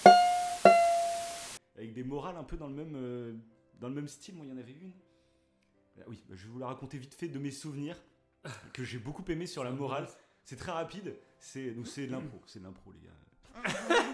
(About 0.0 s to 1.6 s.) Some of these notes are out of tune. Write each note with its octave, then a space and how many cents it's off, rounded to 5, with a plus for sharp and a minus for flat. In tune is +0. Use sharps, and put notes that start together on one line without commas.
F5 +35
F5 -35